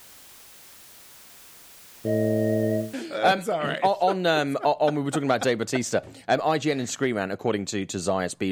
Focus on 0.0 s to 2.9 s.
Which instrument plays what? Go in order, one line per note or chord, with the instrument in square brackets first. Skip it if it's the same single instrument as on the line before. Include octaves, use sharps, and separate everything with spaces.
[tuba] A2 [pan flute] D#5